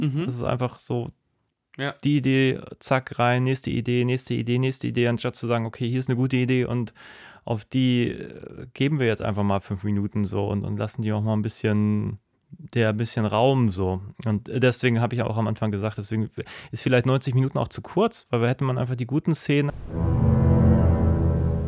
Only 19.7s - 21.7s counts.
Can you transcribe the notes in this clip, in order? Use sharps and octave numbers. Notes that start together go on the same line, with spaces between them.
F1 E2 A2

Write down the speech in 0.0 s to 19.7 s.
Mhm. Es ist einfach so, Ja. die Idee, zack, rein, nächste Idee, nächste Idee, nächste Idee, anstatt zu sagen, okay, hier ist eine gute Idee und auf die äh, geben wir jetzt einfach mal fünf Minuten so und, und lassen die auch mal ein bisschen, der ein bisschen Raum so. Und deswegen habe ich auch am Anfang gesagt, deswegen ist vielleicht 90 Minuten auch zu kurz, weil wir hätten man einfach die guten Szenen